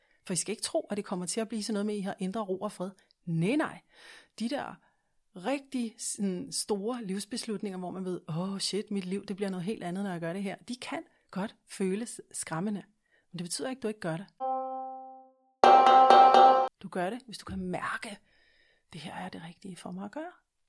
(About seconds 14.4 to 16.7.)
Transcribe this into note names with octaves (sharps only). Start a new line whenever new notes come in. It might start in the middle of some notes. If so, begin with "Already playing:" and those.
Already playing: C4
C4
C4
C4
C4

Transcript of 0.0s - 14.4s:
For I skal ikke tro, at det kommer til at blive sådan noget med, at I har indre ro og fred. Nej, nej. De der rigtig sådan, store livsbeslutninger, hvor man ved, åh oh shit, mit liv det bliver noget helt andet, når jeg gør det her, de kan godt føles skræmmende. Men det betyder ikke, at du ikke gør det.